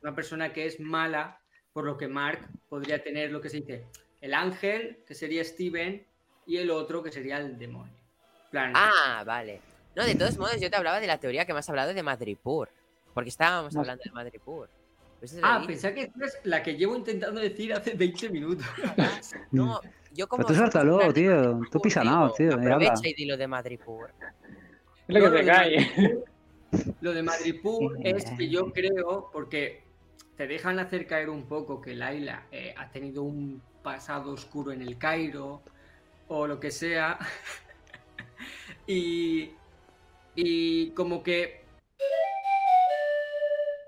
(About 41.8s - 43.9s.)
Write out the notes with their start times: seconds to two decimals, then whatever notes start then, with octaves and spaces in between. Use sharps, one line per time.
42.00 C#5
42.11 E5
42.22 G5
42.44 G5
42.66 F#5
42.89 D5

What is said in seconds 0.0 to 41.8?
Una persona que es mala, por lo que Mark podría tener lo que se dice, el ángel, que sería Steven, y el otro, que sería el demonio. Plan, Ah, vale. No, de todos modos, yo te hablaba de la teoría que me has hablado de Madripur. Porque estábamos hablando de Madripur. Pues ah, pensaba que esta es la que llevo intentando decir hace 20 minutos. No, yo como. Pero tú somos tío. Madripur, Tú pisa digo, nada, tío. Aprovecha y dilo de Madripur. Es lo No, que te de cae. Madripur- Lo de Madripur es que yo creo, porque te dejan hacer caer un poco que Laila eh, ha tenido un pasado oscuro en el Cairo o lo que sea. y, y como que